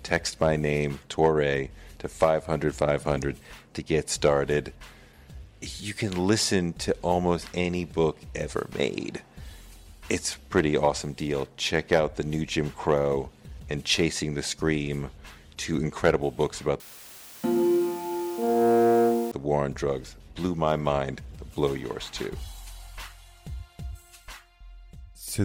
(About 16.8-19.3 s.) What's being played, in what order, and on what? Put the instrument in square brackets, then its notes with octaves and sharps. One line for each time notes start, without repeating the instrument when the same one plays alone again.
[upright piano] F3
[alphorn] A#3